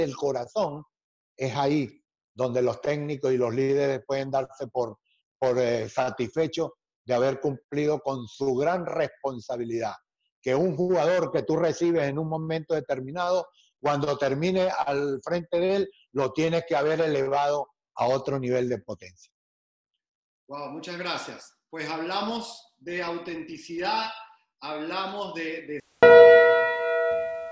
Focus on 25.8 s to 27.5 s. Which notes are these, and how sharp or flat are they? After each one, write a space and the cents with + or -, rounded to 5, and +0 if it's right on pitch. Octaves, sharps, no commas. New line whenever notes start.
A#4 +45 E5 +0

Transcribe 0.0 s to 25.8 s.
del corazón. Es ahí donde los técnicos y los líderes pueden darse por, por eh, satisfechos de haber cumplido con su gran responsabilidad. Que un jugador que tú recibes en un momento determinado, cuando termine al frente de él, lo tienes que haber elevado a otro nivel de potencia. Wow, muchas gracias. Pues hablamos de autenticidad, hablamos de,